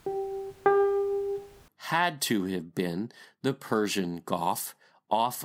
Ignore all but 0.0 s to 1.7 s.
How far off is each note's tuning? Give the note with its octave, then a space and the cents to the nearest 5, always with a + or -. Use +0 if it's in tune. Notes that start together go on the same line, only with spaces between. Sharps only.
G4 -10
G4 +30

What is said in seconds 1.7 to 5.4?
had to have been the Persian Gulf off